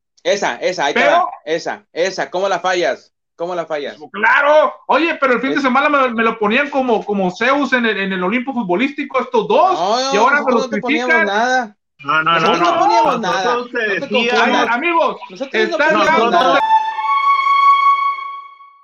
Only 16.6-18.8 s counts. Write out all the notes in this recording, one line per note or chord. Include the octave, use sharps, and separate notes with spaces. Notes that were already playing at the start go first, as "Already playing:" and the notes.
Already playing: A5
C#6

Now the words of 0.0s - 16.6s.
Esa, esa, ahí te va. Esa, esa. ¿Cómo la fallas? ¿Cómo la fallas? Claro, oye, pero el fin de semana me, me lo ponían como, como Zeus en el, en el Olimpo futbolístico, estos dos, No, y ahora me los no critican. nada. No, no, no. Nosotros no no. poníamos nada. No amigos, Nosotros no están poníamos nosotros- grabando nada.